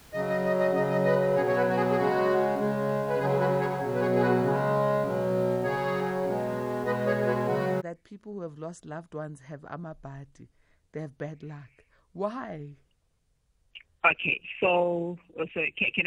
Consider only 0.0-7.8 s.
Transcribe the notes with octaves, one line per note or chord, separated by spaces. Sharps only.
C#3 F#3 D#5
D#5
D#5
D#5
C#3 F#3 D#5
D#5
B4 D#5
B2 F#3 G#4 C#5
C#5
F#4 B4
F#4
G#4
G#4
C#3 G#3 F#4
C#3 G#3
B4
C#3 F#3 G#4
F#4 B4
G#4 C#5
B2 F#3
B4
G#4 C#5
G#4
F#4 B4
C#3 G#3
B2 F#3
C#3 F#3 G#4 C#5
B2 G#3
B2 G#3 B4 D#5
G#4 C#5
F#4 B4
C#3 F#3 F#4